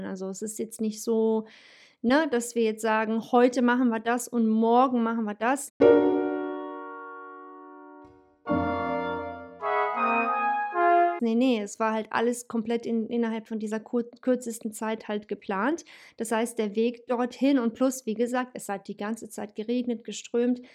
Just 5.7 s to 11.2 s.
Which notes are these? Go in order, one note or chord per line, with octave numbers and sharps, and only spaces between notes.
D4 F#4 A#4 D5
F2 D4 A#4 D5 F5 C#6
G#4 D#5 E5 F#5 B5 C#6
A#3 C4 D#6
G#5
F4 G#4